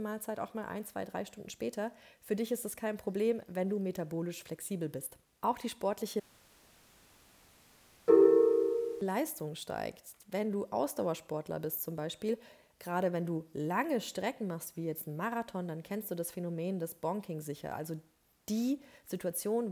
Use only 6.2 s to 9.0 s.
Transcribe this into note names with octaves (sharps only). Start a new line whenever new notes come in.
E4 G4 A4 A#4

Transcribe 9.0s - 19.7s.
Leistung steigt. Wenn du Ausdauersportler bist zum Beispiel, Gerade wenn du lange Strecken machst, wie jetzt ein Marathon, dann kennst du das Phänomen des Bonking sicher. Also die Situation,